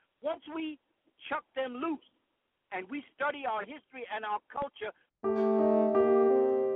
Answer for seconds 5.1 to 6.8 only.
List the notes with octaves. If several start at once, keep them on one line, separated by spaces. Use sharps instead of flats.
A3 G4
D#4
A#3 G4
C4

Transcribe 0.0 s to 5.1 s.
Once we chuck them loose and we study our history and our culture